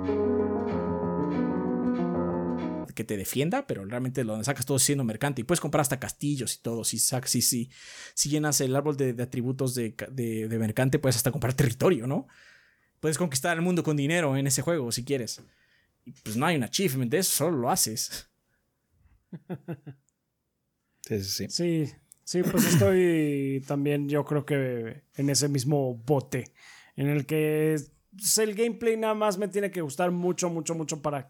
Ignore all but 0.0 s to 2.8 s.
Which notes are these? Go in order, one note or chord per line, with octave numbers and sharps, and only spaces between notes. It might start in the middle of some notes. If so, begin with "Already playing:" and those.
Already playing: F#2
G#3
B3
G#3
A#3
F2
F2
F2
D3
B3
F#3
B3
B3
F3
F2
F2
B3
D#4